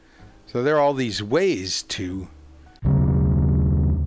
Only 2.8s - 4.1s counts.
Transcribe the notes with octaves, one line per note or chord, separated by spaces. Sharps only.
D#2 C#3 F#3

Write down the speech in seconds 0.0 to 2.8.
So there are all these ways to